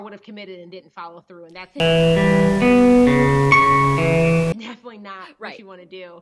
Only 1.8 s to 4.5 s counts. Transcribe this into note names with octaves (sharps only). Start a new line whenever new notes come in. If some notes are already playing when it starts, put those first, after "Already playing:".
Already playing: E3
G3
B3
C#3
C#3 C#6
E3